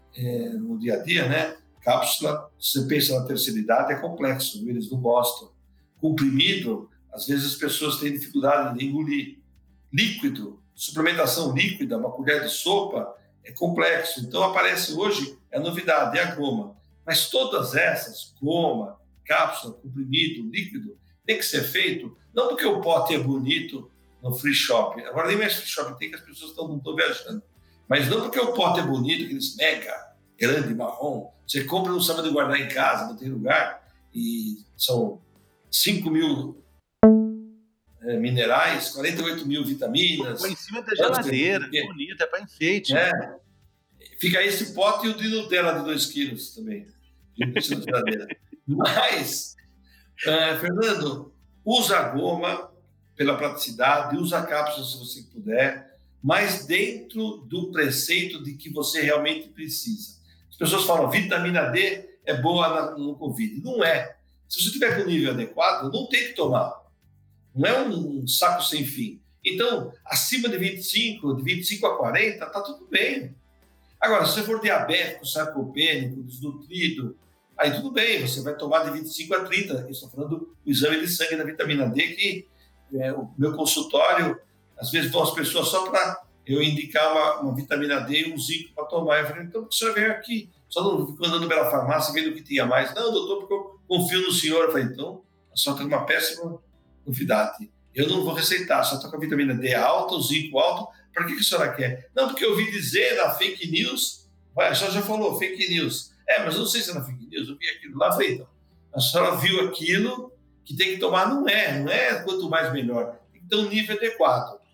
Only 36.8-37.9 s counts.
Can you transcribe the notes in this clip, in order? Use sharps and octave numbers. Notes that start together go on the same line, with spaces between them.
A3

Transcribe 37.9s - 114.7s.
é, minerais, 48 mil vitaminas. Põe em cima da geladeira, que... bonito, é para enfeite. É. Fica esse pote e o de Nutella de 2 quilos também. Mas, é, Fernando, usa a goma pela praticidade, usa a cápsula se você puder, mas dentro do preceito de que você realmente precisa. As pessoas falam, vitamina D é boa no Covid. Não é. Se você tiver com o nível adequado, não tem que tomar. Não é um saco sem fim. Então, acima de 25, de 25 a 40, tá tudo bem. Agora, se você for diabético, sarcopênico, desnutrido, aí tudo bem, você vai tomar de 25 a 30. Eu estou falando do exame de sangue da vitamina D, que é, o meu consultório, às vezes vão as pessoas só para eu indicar uma, uma, vitamina D e um zinco para tomar. Eu falei, então o senhor veio aqui, só não ficou andando pela farmácia vendo o que tinha mais. Não, doutor, porque eu confio no senhor. Eu falei, então, a senhora tem uma péssima novidade. Eu não vou receitar, só estou com a vitamina D alta, o zinco alto. Para que, que a senhora quer? Não, porque eu ouvi dizer na fake news, a senhora já falou, fake news. É, mas eu não sei se é na fake news, eu vi aquilo lá, falei, então, a senhora viu aquilo que tem que tomar, não é, não é quanto mais melhor, tem que ter um nível adequado.